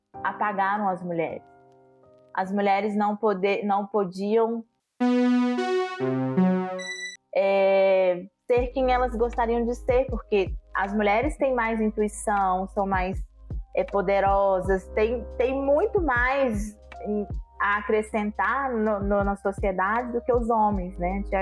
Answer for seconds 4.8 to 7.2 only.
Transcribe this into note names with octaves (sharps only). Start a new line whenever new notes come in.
B3
F#4
C3
F#3
B6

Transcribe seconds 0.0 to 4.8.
apagaram as mulheres. As mulheres não, poder, não podiam